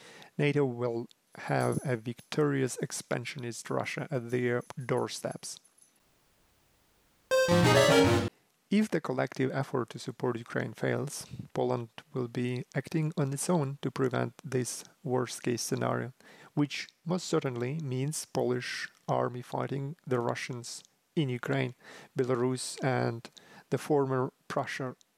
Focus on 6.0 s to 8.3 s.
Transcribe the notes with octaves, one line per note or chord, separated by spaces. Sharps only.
C5
G#2 F3
B2 D#4 G#4
C#5 D5 E5
D#3 C#4 A#4
G2 A#2